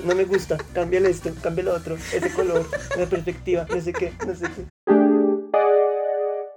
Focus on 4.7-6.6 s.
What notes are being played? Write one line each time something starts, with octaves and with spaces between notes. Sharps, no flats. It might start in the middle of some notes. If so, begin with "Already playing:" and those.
A3 D4 G4 G#4
G#4 D5 D#5 F#5